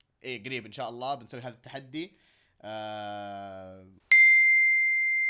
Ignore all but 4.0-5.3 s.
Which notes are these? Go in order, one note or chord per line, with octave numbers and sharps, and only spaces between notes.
C7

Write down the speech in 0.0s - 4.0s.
إيه قريب إن شاء الله بنسوي هذا التحدي. آه